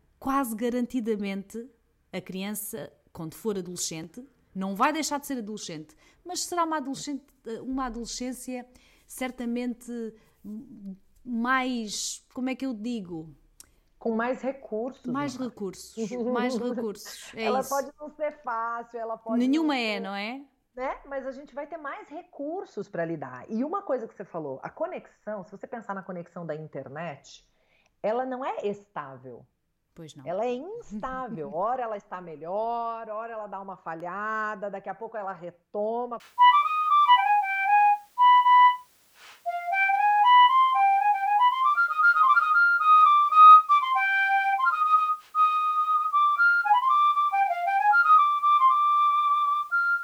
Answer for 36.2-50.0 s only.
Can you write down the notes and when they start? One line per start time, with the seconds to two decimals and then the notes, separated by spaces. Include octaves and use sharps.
36.39 B5
36.52 D6
36.64 D#6
36.90 D6
37.07 B5
37.17 G5
37.24 G#5
37.41 G5
37.67 G#5
38.18 B5
38.44 B5
39.46 F5
39.71 G5
39.92 G5
39.98 G#5
40.23 B5
40.49 C6
40.74 G5
41.00 G#5
41.13 G5
41.26 G#5
41.39 B5
41.51 C6
41.64 D6
41.76 F6
41.89 D#6
42.02 F6
42.15 D#6
42.23 C6
42.28 D6
42.35 F6
42.41 D#6
42.54 F6
42.79 D#6
43.05 D6
43.31 D#6
43.69 D6
43.82 C6
43.95 G5
44.59 C6
44.65 F6
44.72 D#6
44.85 D#6
44.97 D#6
45.35 D#6
46.12 D6
46.38 F6
46.65 G#5
46.73 B5
46.81 C6
46.89 D6
47.15 D6
47.32 G5
47.45 G5
47.49 F5
47.66 G5
47.79 G#5
47.92 F6
48.04 D#6
48.18 D6
48.43 D6
48.60 C6
48.69 D6
49.71 F6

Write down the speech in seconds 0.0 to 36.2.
quase garantidamente a criança, quando for adolescente, não vai deixar de ser adolescente, mas será uma, adolescente, uma adolescência certamente mais, como é que eu digo? Com mais recursos. Mais recursos, mais recursos. É ela isso. pode não ser fácil, ela pode. Nenhuma é, não é? Né? Mas a gente vai ter mais recursos para lidar. E uma coisa que você falou, a conexão, se você pensar na conexão da internet, ela não é estável. Pois não. Ela é instável. Ora ela está melhor, ora ela dá uma falhada, daqui a pouco ela retoma a